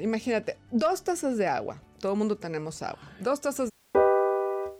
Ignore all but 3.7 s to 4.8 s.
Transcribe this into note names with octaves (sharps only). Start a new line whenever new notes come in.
G4 B4 D#5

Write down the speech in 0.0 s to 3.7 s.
Imagínate, dos tazas de agua. Todo el mundo tenemos agua. Dos tazas